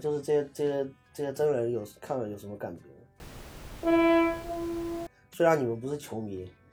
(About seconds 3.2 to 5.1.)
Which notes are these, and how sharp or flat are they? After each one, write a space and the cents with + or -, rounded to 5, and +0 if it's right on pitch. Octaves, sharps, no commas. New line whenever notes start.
E4 +20
E4 +40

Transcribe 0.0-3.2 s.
就是这些这些这些真人有看了有什么感觉吗？